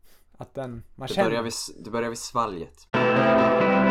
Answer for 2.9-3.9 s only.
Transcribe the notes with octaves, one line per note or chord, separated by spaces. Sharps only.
B2 A3 E4 G4
C3
B2
G3 C4 E4 B4